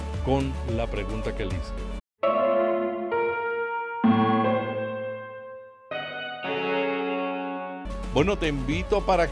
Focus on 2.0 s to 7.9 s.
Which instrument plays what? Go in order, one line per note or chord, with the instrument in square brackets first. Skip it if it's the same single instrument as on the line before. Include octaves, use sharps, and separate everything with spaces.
[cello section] A3 B3 F4 [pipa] C#5 D5 E5
[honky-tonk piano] A#4
A2
C5
[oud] B3 [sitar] D#5 [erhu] F#5
[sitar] F#3 [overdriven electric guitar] C#4 [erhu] G#4 [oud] A4 D#5 E5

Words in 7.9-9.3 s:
Bueno, te invito para